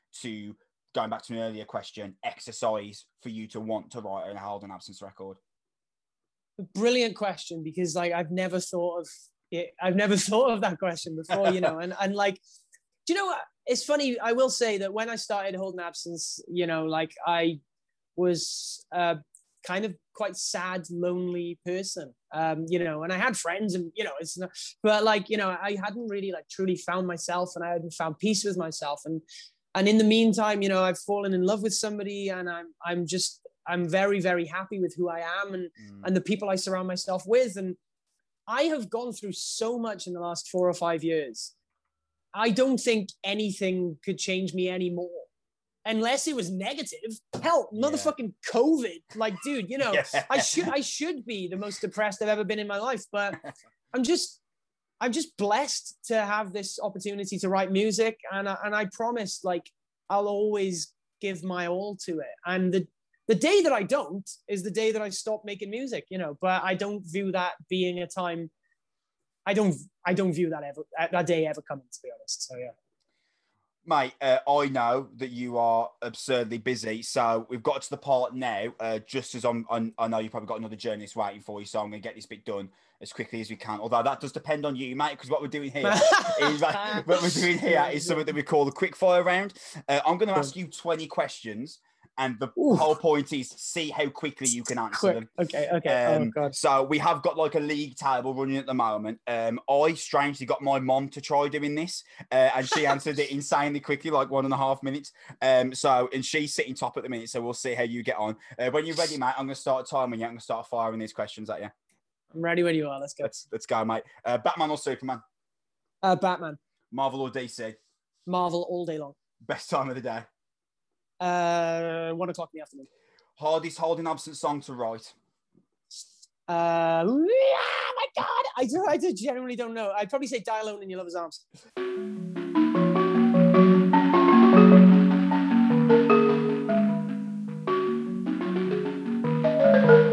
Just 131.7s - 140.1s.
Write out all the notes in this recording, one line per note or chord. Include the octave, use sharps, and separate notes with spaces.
C4 F#4
G#3
F3
C#4 F4
A#3 D#4
F3 F4
C#4 F#4
A#3
F3
F#3 F#4
C#4
C#4
C#4 F4
A#3 F4
F#4
F#3 G#4
F#3
C#4
C#4
C#4
A#3
D#3
C#4 A#4
A#3 G#4
D#3 G#4
C#4
G#3
D#3
C4
G#3
D#3
C#4 F#4
A#3
F#3
C4 D#4
F#3 F4
F#4
D#3
G#4
C#4
A#3
D#3
C#4 D#5
G#3 C#5
C5
D#3 A#4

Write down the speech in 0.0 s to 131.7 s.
to going back to an earlier question, exercise for you to want to write a Holding Absence record? Brilliant question because like I've never thought of it, I've never thought of that question before, you know, and, and like, do you know what? It's funny. I will say that when I started Holding Absence, you know, like I was uh, kind of quite sad, lonely person, um, you know, and I had friends and, you know, it's not, but like, you know, I hadn't really like truly found myself and I hadn't found peace with myself. And, and in the meantime, you know, I've fallen in love with somebody and I'm, I'm just, I'm very, very happy with who I am and, mm. and the people I surround myself with. And, I have gone through so much in the last four or five years. I don't think anything could change me anymore unless it was negative. Hell, motherfucking yeah. COVID. Like, dude, you know, yeah. I should I should be the most depressed I've ever been in my life, but I'm just I'm just blessed to have this opportunity to write music, and I, and I promise, like, I'll always give my all to it. And the the day that I don't is the day that I stop making music, you know. But I don't view that being a time. I don't. I don't view that ever that day ever coming. To be honest, so yeah. Mate, uh, I know that you are absurdly busy, so we've got to the part now. Uh, just as I'm, I'm, i know you've probably got another journalist waiting for you, so I'm going to get this bit done as quickly as we can. Although that does depend on you, mate, because what we're doing here is what we're doing here is something that we call the quick fire round. Uh, I'm going to ask you 20 questions and the Oof. whole point is see how quickly you can answer Quick. them. Okay, okay. Oh, um, oh god. So we have got like a league table running at the moment. Um, I strangely got my mom to try doing this, uh, and she answered it insanely quickly, like one and a half minutes. Um, so and she's sitting top at the minute, so we'll see how you get on. Uh, when you're ready, mate, I'm going to start timing you. I'm going to start firing these questions at you. I'm ready when you are. Let's go. Let's, let's go, mate. Uh, Batman or Superman? Uh, Batman. Marvel or DC? Marvel all day long. Best time of the day? Uh, one o'clock in the afternoon. Hardest Holding Absence song to write. Uh, oh my God, I do. I do, genuinely don't know. I'd probably say "Die Alone in Your Lover's Arms."